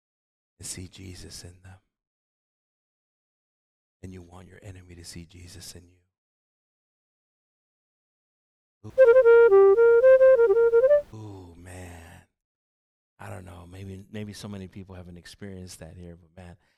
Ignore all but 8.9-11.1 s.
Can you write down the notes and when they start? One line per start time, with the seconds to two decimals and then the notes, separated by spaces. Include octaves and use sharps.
8.98 C5
9.06 A#4
9.14 C5
9.24 A#4
9.50 G4
9.76 A#4
10.02 C5
10.19 C5
10.37 A#4
10.48 G4
10.54 A#4
10.72 A#4
10.81 C5
10.88 D5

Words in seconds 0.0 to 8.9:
and see Jesus in them. And you want your enemy to see Jesus in you.